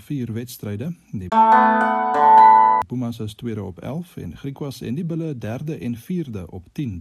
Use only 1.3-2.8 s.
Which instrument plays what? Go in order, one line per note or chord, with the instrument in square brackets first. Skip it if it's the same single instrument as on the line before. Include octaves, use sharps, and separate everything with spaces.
[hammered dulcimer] A3
B3
F#5
D3
B5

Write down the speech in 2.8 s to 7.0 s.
Pumas is tweede op 11 en Griquas en die Bulle derde en vierde op 10